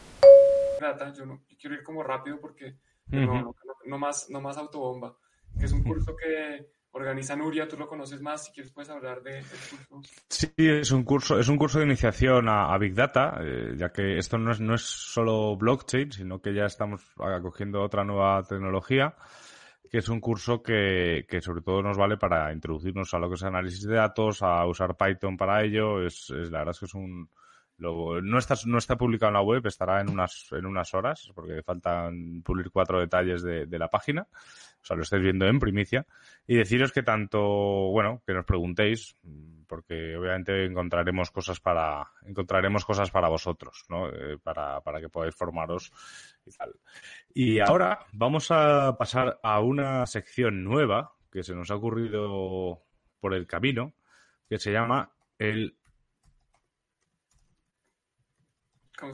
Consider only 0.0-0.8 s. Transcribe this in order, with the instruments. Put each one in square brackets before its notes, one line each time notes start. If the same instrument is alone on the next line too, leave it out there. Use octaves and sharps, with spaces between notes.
[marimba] C#5